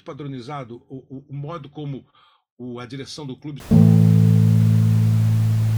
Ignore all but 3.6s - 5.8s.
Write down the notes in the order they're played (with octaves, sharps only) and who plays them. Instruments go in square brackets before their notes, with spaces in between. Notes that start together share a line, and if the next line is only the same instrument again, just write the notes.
[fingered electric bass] A2 E3 A3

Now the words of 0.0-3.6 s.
padronizado o, o, o modo como o, a direção do clube